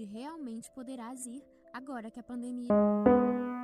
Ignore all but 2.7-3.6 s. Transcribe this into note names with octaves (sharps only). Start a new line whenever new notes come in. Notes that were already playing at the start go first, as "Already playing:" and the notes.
Already playing: G#3
B3